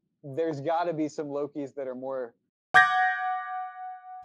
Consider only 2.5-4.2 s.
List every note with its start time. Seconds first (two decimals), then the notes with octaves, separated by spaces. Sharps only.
2.74 F#5 D6 G6 G#6 A#6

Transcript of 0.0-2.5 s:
there's got to be some Lokis that are more